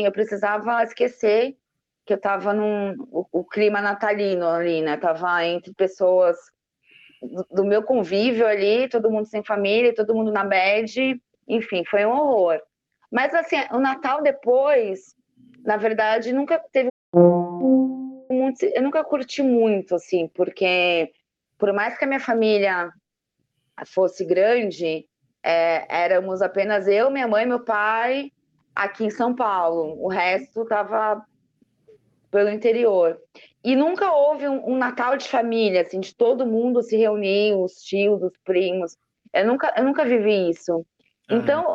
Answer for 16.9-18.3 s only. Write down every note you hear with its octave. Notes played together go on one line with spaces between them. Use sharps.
F3
C4